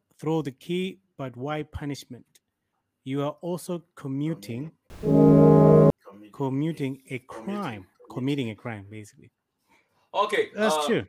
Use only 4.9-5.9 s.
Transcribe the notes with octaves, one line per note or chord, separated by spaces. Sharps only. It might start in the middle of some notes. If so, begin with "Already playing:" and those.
F#2 D#3 G#3 C#4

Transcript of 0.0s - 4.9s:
throw the key, but why punishment? You are also commuting